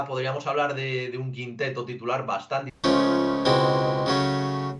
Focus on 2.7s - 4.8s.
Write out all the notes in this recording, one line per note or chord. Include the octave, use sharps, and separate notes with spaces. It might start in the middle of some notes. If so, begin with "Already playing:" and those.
C#2 C#3 F3 A3 C#4
C#2 B2 G#3 C4 E4
C#3 F#3 A3 C#4